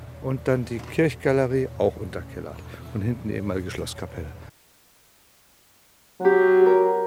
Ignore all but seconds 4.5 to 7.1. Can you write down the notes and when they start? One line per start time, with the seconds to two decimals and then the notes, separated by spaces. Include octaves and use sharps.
6.21 F#3 F#4 G4
6.63 G4 A#4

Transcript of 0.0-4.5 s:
Und dann die Kirchgalerie, auch unterkellert. Und hinten die ehemalige Schlosskapelle.